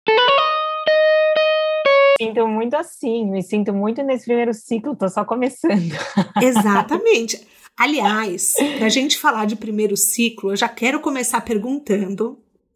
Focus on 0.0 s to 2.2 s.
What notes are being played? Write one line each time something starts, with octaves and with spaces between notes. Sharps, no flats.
A4
B4
C#5
D#5
D#5
D#5
C#5